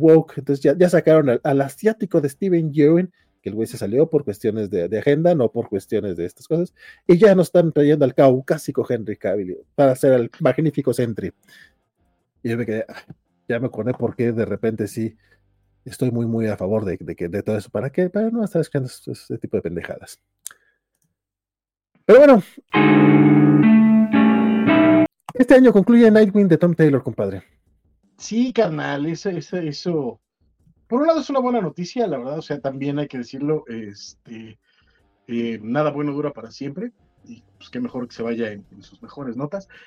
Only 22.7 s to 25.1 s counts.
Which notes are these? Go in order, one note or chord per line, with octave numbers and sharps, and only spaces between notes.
D3 G#3 D#4 F#4 G#4 C6
A3
G3 A3 C#4
B1 G3 D#4 E5 B5